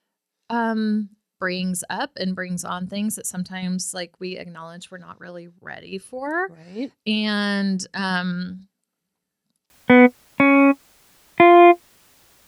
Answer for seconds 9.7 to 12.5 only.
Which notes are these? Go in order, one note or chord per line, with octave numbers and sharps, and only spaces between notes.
B3
C#4
F4